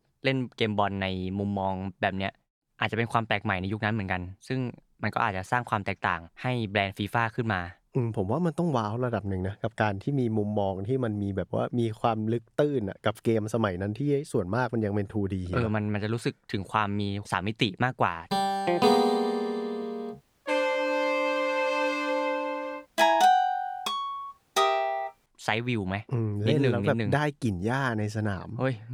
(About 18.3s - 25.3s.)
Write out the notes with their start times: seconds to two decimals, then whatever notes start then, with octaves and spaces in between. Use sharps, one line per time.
18.31 G3
18.67 F3
18.82 G3 G#3 A#3 B3
20.48 D4 C5
22.98 E4 G#5 A#5
23.20 F#5 G5
23.86 C#6
24.56 G4 A#4 E5 D#6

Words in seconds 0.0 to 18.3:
เล่นเกมบอลในมุมมองแบบเนี้ยอาจจะเป็นความแปลกใหม่ในยุคนั้นเหมือนกัน ซึ่งมันก็อาจจะสร้างความแตกต่างให้แบรนด์ฟีฟ่าขึ้นมา อืมผมว่ามันต้องว้าวระดับหนึ่งนะ กับการที่มีมุมมองที่มันมีแบบว่ามีความลึกตื้นอะกับเกมสมัยนั้นที่ส่วนมากมันยังเป็น 2D เออมันมันจะรู้สึกถึงความมีสามมิติมากกว่า